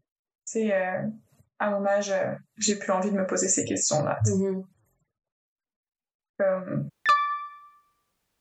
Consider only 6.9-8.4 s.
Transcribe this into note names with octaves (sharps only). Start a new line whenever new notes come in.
D6 A6